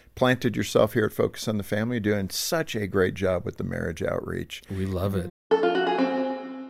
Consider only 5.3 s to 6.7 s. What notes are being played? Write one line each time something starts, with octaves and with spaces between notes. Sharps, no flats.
A4
F4
F#4
G#4
C4